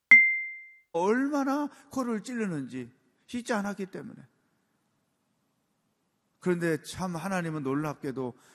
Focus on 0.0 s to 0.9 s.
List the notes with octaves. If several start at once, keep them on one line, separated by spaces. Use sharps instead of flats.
C7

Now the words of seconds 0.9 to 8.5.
얼마나 코를 찌르는지 씻지 않았기 때문에 그런데 참 하나님은 놀랍게도